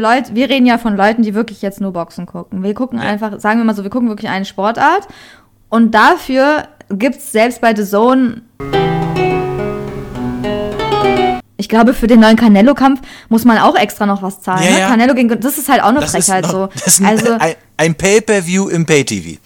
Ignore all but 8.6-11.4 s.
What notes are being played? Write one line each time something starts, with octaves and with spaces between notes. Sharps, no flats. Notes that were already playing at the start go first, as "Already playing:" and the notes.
Already playing: C#3
E3 G4
C#2
F#4
C#3
G#3
C2
B2
G#3
C#2
A4
G#4
B2 G4
F#4